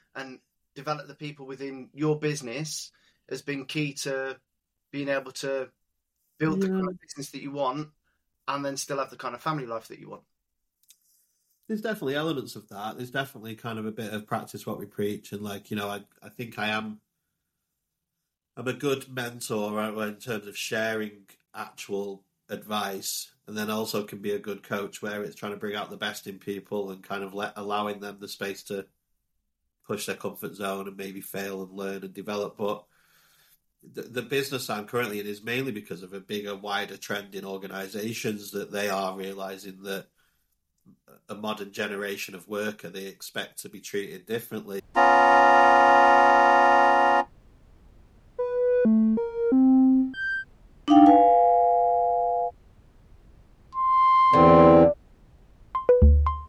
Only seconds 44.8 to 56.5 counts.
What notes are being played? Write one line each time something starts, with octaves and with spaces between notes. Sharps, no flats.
B3 C#4 F4 A#5
B4
A3
A#4
C4
G6
D4 D#4 F5 G5
B4 F5 G#5
C6
E2 D3 E3 C4
C6
B4
D2
C6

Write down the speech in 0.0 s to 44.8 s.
and develop the people within your business has been key to being able to build yeah. the kind of business that you want and then still have the kind of family life that you want. There's definitely elements of that. There's definitely kind of a bit of practice what we preach and like, you know, I I think I am I'm a good mentor in terms of sharing actual advice, and then also can be a good coach where it's trying to bring out the best in people and kind of let allowing them the space to push their comfort zone and maybe fail and learn and develop. But the, the business I'm currently in is mainly because of a bigger, wider trend in organisations that they are realizing that a modern generation of worker they expect to be treated differently.